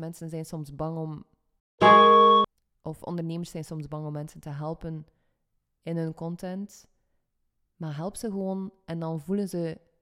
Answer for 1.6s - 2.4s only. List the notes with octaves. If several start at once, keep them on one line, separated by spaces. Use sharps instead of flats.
G#3 G#4 A#4 C#6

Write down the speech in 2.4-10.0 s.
of ondernemers zijn soms bang om mensen te helpen in hun content. Maar help ze gewoon en dan voelen ze